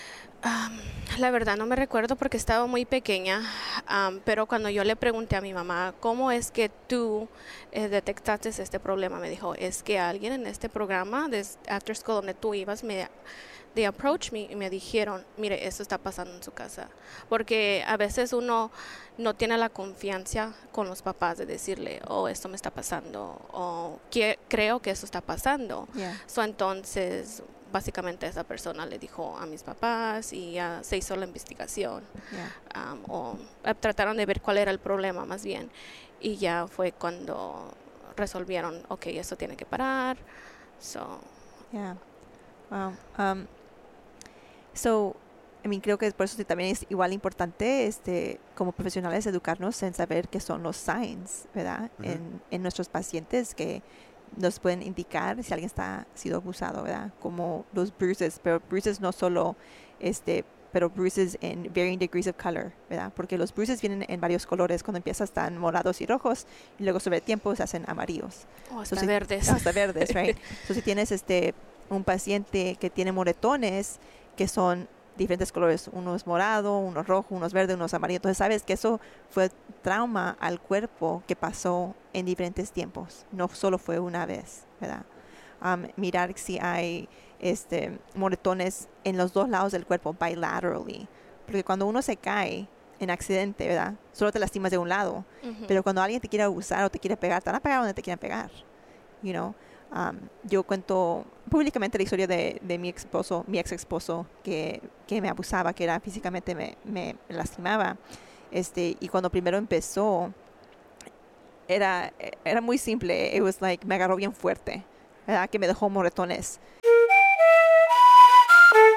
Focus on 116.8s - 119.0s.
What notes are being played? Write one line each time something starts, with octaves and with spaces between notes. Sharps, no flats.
A#4
G5
E5
B5
F6
A4